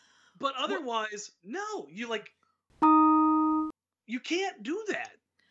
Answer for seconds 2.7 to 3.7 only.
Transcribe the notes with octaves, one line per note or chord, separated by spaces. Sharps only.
D#4 A#5 D#6